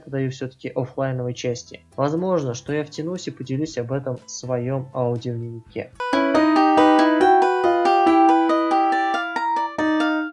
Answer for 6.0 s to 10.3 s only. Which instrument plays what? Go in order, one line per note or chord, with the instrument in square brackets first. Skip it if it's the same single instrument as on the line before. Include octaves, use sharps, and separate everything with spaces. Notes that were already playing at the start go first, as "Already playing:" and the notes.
Already playing: [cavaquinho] B4
[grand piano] C#4 [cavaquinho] E4
[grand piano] D#4 [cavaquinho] D#5
[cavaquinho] G4
[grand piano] D#4 [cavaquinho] B4
[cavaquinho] E4
[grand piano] F#4 [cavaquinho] G5
[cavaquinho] B4
[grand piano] F4 [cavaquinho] D#5
[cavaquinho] G4
[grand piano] E4 [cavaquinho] G5
[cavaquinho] B4
D#5
G4
D5
F5
A#5
D5
[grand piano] D#4 [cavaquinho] D5
[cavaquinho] F5